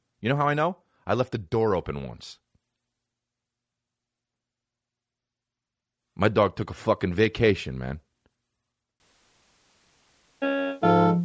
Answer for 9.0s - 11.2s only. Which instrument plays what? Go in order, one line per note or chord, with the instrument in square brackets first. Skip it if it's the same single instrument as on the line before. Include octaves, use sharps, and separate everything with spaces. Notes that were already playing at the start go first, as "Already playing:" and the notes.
[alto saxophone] C#4
[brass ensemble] G#2 [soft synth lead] F3 [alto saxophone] F4 [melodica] A4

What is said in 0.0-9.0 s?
You know how I know? I left the door open once. My dog took a fucking vacation, man.